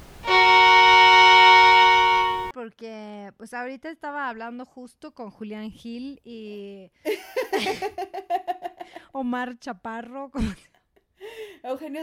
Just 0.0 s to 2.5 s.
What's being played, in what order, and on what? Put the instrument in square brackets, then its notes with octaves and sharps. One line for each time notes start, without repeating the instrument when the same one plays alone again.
[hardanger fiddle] F#4 A#4